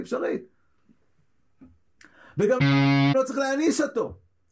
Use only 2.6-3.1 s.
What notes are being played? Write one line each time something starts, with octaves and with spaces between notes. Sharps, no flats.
C#3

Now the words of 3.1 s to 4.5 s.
לא צריך להעניש אותו.